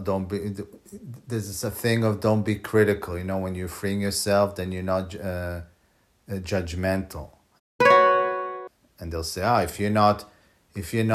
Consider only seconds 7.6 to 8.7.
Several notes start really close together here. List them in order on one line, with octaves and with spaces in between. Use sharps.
B4 C#5 F#4